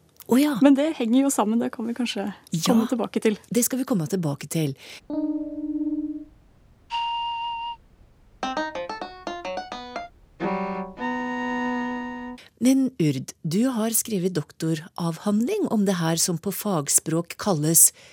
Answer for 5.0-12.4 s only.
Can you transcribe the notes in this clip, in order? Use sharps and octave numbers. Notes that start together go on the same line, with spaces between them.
D4 D#4
A#5
C4
D#4
F3
A4
F#4
F4
F#3
F#5
B3
F5
F#3 G3
B3 A#5